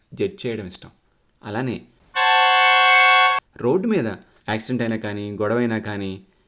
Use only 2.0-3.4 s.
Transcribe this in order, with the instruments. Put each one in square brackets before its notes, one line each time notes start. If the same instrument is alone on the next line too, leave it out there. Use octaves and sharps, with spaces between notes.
[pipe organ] C5 C#5 F#5 A5 C#6